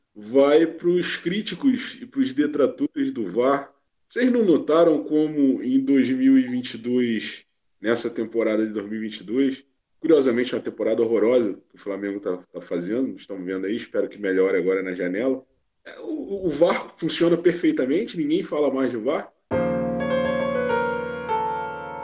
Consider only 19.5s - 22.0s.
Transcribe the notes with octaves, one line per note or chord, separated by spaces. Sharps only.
D#2 C#3 F3 A#3 C5
C#5
C5
C#5
C#5
B4
A#4
A4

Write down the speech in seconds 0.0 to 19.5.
Vai para os críticos e para os detratores do VAR. Vocês não notaram como em 2022, nessa temporada de 2022, curiosamente uma temporada horrorosa que o Flamengo está tá fazendo, estão vendo aí, espero que melhore agora na janela. É, O, o VAR funciona perfeitamente, ninguém fala mais de VAR.